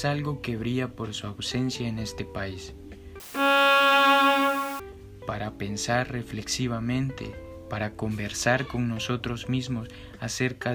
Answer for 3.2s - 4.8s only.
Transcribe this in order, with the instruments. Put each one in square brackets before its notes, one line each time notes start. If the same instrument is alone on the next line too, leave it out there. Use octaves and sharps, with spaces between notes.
[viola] C#4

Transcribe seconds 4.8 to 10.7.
Para pensar reflexivamente, para conversar con nosotros mismos acerca